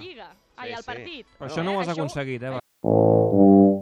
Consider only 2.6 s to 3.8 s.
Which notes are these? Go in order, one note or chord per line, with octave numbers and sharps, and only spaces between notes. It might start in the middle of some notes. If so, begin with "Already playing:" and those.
A1
G2